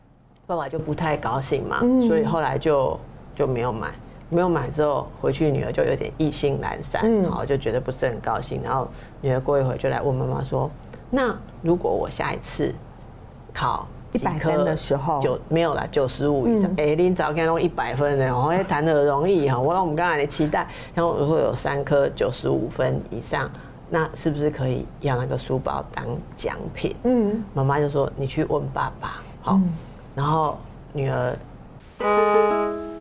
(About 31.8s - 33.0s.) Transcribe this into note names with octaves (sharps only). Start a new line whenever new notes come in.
G#3 B4
A4
A4
E4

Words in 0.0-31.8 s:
爸爸就不太高兴嘛，所以后来就就没有买。没有买之后回去，女儿就有点意兴阑珊，然后就觉得不是很高兴。然后女儿过一会就来问妈妈说：“那如果我下一次考一百分的时候，九没有了九十五以上？哎，你早看弄一百分的，我 谈的容易哈。我让我们刚才的期待，然后如果有三科九十五分以上。”那是不是可以要那个书包当奖品？嗯，妈妈就说你去问爸爸，好，然后女儿